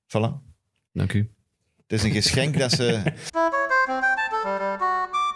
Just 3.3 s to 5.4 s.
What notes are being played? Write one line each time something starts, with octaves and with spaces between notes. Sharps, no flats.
E4
C#5
C5
C4
G5
A5
A4
G3
G3
F#4
D6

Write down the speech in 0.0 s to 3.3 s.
voilà. Dank u. Het is een geschenk dat ze,